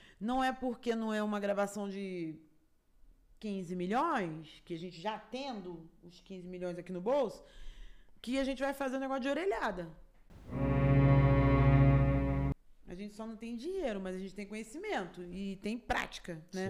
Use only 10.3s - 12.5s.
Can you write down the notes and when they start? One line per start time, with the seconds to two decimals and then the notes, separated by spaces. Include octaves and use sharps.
10.47 B1 C#3